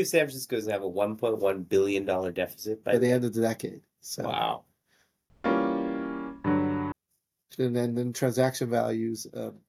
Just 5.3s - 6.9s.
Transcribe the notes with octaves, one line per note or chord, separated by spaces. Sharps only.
E3 G3 A#3 C#4 F4
G2 D3 F#3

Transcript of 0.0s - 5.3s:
of San Francisco is going to have a 1.1 billion dollar deficit by by the end of the decade. So, Wow.